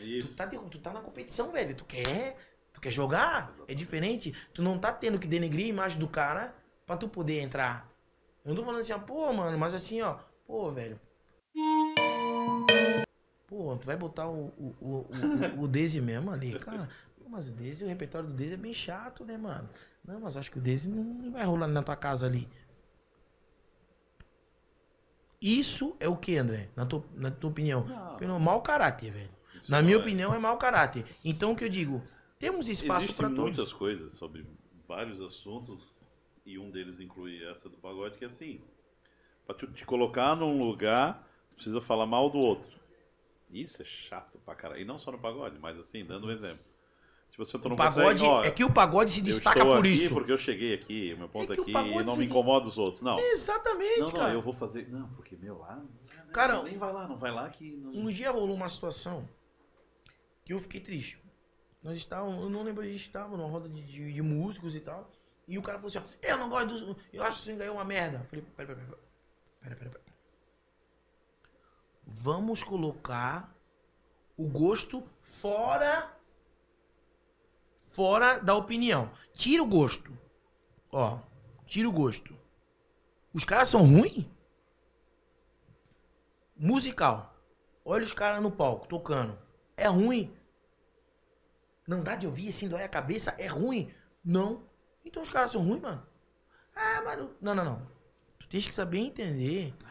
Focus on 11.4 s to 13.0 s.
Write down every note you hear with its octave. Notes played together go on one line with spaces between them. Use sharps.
D#4
A#3 D5 B5
A3 A#4 D#5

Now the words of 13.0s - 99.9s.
Pô, tu vai botar o, o, o, o, o Daisy mesmo ali, cara. Mas o Daisy, o repertório do Daisy é bem chato, né, mano? Não, mas acho que o Daisy não, vai rolar na tua casa ali. Isso é o que, André? Na tua, na tua opinião? Não. Pelo mau caráter, velho. Isso Na minha é. opinião, é mau caráter. Então, o que eu digo? Temos espaço para muitas todos. coisas sobre vários assuntos e um deles inclui essa do pagode que é assim, para tu te colocar num lugar, tu precisa falar mal do outro. Isso é chato pra caralho. E não só no pagode, mas assim, dando um exemplo. Tipo, se eu tô no O pagode, ó, é que o pagode se destaca por isso. porque eu cheguei aqui, o meu ponto É aqui, e não me incomoda os outros. Não. Exatamente, Não, não, cara. eu vou fazer. Não, porque meu lá. não- Cara, nem vai lá, não vai lá que. Não... Um dia rolou uma situação que eu fiquei triste. Nós estávamos, eu não lembro, a gente estava numa roda de, de- de músicos e tal. E o cara falou assim: ó, Eu não gosto do. Eu acho que swing aí é uma merda. Eu falei: Pera, pera, pera. Pera, pera, pera. Vamos colocar o gosto fora. Fora da opinião. Tira o gosto. Ó, tira o gosto. Os caras são ruins? Musical. Olha os caras no palco, tocando. É ruim. Não dá de ouvir assim, dói a cabeça? É ruim? Não. Então os caras são ruins, mano. Ah, mas. não- Não, não. Tu tens que saber entender.